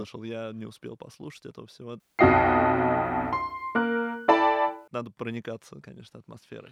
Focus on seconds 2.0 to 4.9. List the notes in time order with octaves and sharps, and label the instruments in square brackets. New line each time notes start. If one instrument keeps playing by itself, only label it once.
[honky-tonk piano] B1 F2 F#4 D#5 G5 C7
C6
A#3 A#4 F#6
E4 A4 D5 G5 A5 B5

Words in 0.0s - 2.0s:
слышал, я не успел послушать этого всего.